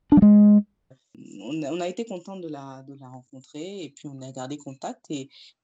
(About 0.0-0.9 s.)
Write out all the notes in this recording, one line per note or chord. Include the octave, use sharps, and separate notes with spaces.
D4
G3
G#3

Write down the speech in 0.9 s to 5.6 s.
on a, on, a, été content de la, de la rencontrer et puis on a gardé contact. Et,